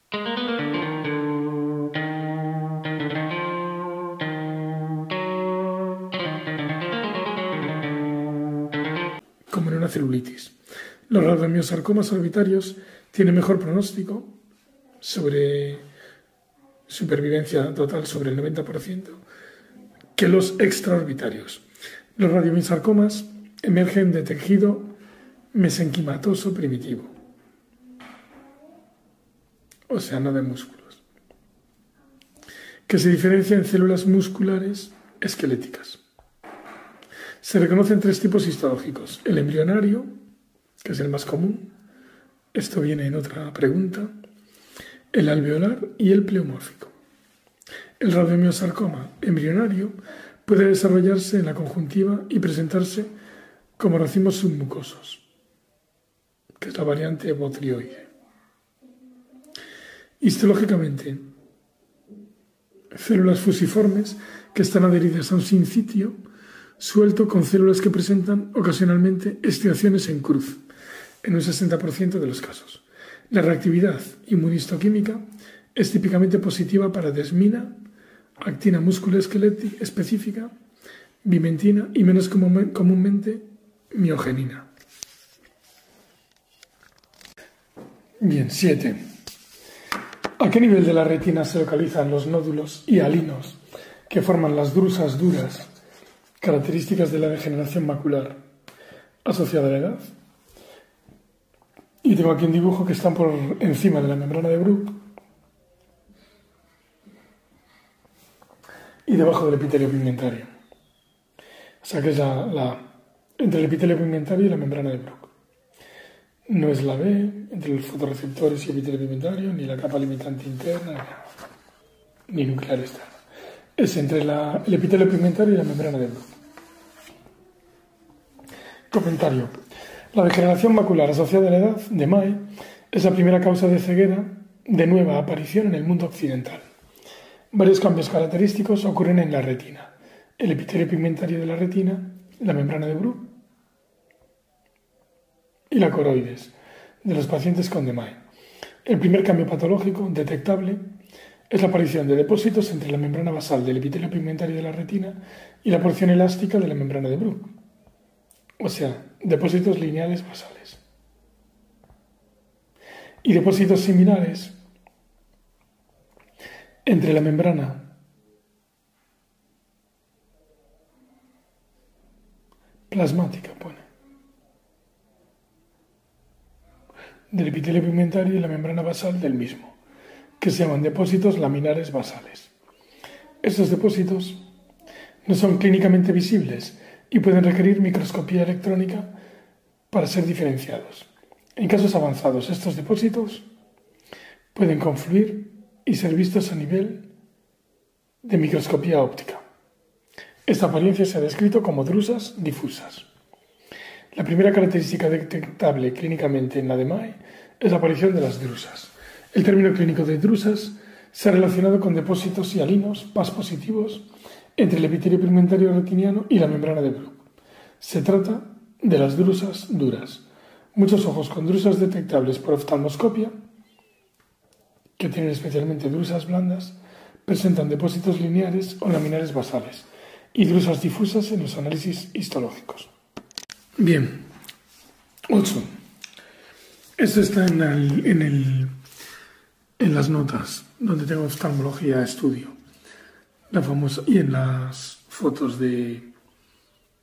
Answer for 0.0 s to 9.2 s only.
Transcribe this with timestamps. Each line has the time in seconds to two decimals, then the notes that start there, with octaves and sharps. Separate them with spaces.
0.14 G#3
0.26 A#3
0.37 B3
0.48 A#3
0.59 D3
0.74 F3
0.82 D#3
1.05 D3
1.95 D#3
2.85 D#3
3.00 D3
3.10 D3
3.15 D#3
3.31 F3
4.21 D#3
5.11 F#3
6.14 F#3
6.19 F3
6.25 D#3
6.47 D#3
6.59 D3
6.69 D#3
6.81 F3
6.92 A#3
7.03 G#3
7.15 F#3
7.26 G#3
7.37 F#3
7.52 D#3
7.62 D3
7.68 D#3
7.83 D3
8.74 D3
8.85 D#3
8.96 F3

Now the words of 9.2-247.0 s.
como en una celulitis. Los radiomiosarcomas orbitarios tienen mejor pronóstico sobre supervivencia total sobre el 90% que los extraorbitarios. Los radiomiosarcomas emergen de tejido mesenquimatoso primitivo, o sea, no de músculos, que se diferencia en células musculares esqueléticas. Se reconocen tres tipos histológicos. El embrionario, que es el más común, esto viene en otra pregunta, el alveolar y el pleomórfico. El radiomiosarcoma embrionario puede desarrollarse en la conjuntiva y presentarse como racimos submucosos, que es la variante botrioide. Histológicamente, células fusiformes que están adheridas a un sincitio suelto con células que presentan ocasionalmente estriaciones en cruz, en un 60% de los casos. La reactividad inmunistoquímica es típicamente positiva para desmina, actina musculoesquelética específica, bimentina y menos comúnmente miogenina. Bien, 7. ¿A qué nivel de la retina se localizan los nódulos y alinos que forman las drusas duras características de la degeneración macular asociada a la edad. Y tengo aquí un dibujo que están por encima de la membrana de Bruch y debajo del epitelio pigmentario. O sea que es la, entre el epitelio pigmentario y la membrana de Bruch. No es la B entre los fotorreceptores y el epitelio pigmentario, ni la capa limitante interna, ni nuclear externa. Es entre el epitelio pigmentario y la membrana de Bruch. Comentario. La degeneración macular asociada a la edad de May es la primera causa de ceguera de nueva aparición en el mundo occidental. Varios cambios característicos ocurren en la retina. El epitelio pigmentario de la retina, la membrana de Bruch y la coroides de los pacientes con DMAE. El primer cambio patológico detectable es la aparición de depósitos entre la membrana basal del epitelio pigmentario de la retina y la porción elástica de la membrana de Bruch o sea, depósitos lineales basales. Y depósitos similares entre la membrana plasmática, pone, del epitelio pigmentario y la membrana basal del mismo, que se llaman depósitos laminares basales. Estos depósitos no son clínicamente visibles, y pueden requerir microscopía electrónica para ser diferenciados. En casos avanzados, estos depósitos pueden confluir y ser vistos a nivel de microscopía óptica. Esta apariencia se ha descrito como drusas difusas. La primera característica detectable clínicamente en la DMAE es la aparición de las drusas. El término clínico de drusas se ha relacionado con depósitos hialinos, PAS positivos, entre el epitelio pigmentario retiniano y la membrana de Bruch. Se trata de las drusas duras. Muchos ojos con drusas detectables por oftalmoscopia, que tienen especialmente drusas blandas, presentan depósitos lineares o laminares basales y drusas difusas en los análisis histológicos. Bien, 8. Esto está en, en, en las notas, donde tengo oftalmología estudio la famosa, y en las fotos de,